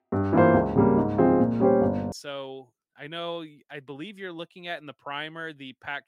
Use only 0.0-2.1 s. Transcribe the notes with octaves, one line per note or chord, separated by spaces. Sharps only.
G2
E3 A#3 F4 C5
C#2
C#3 G3 A#3
G#2
F3 C4 F4 G#4
A#2
G3 C#4 G4 C5
G1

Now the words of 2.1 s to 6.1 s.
so I know, I believe you're looking at in the primer the Pac